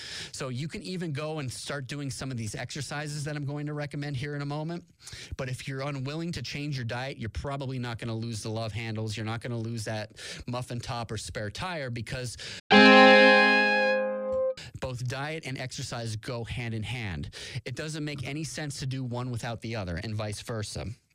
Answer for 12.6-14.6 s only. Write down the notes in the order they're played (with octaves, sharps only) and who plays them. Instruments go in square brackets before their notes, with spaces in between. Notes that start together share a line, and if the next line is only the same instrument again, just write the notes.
[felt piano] G#3 C4 [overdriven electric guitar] C5 G5 [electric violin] G#5